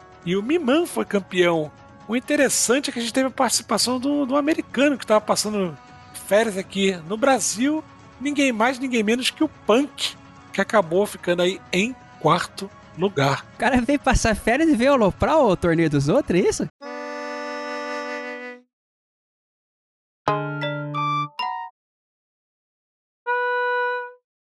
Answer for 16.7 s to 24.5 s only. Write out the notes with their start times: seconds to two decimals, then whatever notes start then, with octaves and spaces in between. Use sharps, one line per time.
16.83 B3 D4
20.28 D3 G#3 F6
20.61 D5 A#5 B6
20.95 A5 D6 D#6
21.39 F#5 A#5 B5
23.27 B4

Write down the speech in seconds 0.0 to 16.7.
e o Miman foi campeão. O interessante é que a gente teve a participação do, do americano que estava passando férias aqui no Brasil. Ninguém mais, ninguém menos que o Punk, que acabou ficando aí em quarto lugar. O cara veio passar férias e veio aloprar o torneio dos outros, é isso?